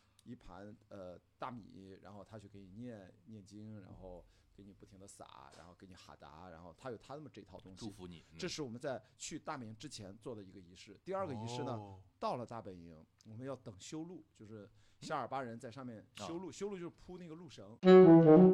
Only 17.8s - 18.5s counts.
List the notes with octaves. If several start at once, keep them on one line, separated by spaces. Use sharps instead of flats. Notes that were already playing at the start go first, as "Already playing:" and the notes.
F#3
E3
D#3
F#3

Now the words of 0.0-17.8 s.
一盘呃大米，然后他去给你念念经，然后给你不停的撒，然后给你哈达，然后他有他那么这套东西。祝福你。嗯这是我们在去大本营之前做的一个仪式。第二个仪式呢，哦到了大本营，我们要等修路，就是夏尔巴人在上面修路，修路就是铺那个路绳。